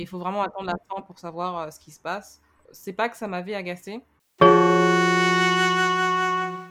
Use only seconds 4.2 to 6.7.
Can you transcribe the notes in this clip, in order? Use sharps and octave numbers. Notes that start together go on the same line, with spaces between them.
F3 F#4 G#4 C#5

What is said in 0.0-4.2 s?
Et il faut vraiment attendre la fin pour savoir euh, ce qui se passe. C'est pas que ça m'avait agacé.